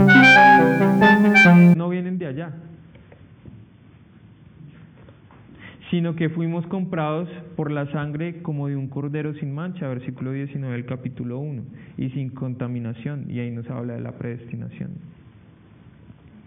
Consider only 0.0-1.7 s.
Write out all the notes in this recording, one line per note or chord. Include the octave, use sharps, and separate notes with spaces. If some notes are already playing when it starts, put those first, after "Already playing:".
Already playing: C#3 G3
F#5
C4
G5
G3 G#5
E3
G3
G#3 A5
G#3
G5
F3